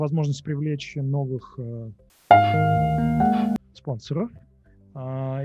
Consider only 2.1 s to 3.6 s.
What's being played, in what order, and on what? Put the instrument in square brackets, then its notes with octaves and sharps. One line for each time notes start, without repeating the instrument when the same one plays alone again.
[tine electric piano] G#2 [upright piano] F5
[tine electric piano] D#3
D2
A#3
[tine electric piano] G#3 [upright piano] F#5